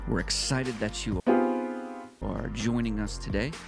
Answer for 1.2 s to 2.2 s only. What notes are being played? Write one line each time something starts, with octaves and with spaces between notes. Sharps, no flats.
B3 C4 D#4 F4 G4 G#4